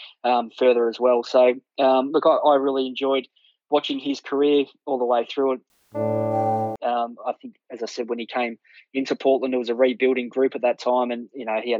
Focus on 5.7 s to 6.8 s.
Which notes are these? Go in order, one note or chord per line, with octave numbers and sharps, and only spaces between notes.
A2 D4
G5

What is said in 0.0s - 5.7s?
um, further as well. So um, look, I, I really enjoyed watching his career all the way through it.